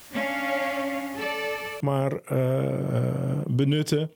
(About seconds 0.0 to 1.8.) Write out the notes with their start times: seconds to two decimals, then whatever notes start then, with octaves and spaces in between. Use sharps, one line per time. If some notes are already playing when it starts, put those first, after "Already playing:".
0.13 C#4 D4 C#5 F5
1.17 A4 D5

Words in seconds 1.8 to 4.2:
maar, benutten.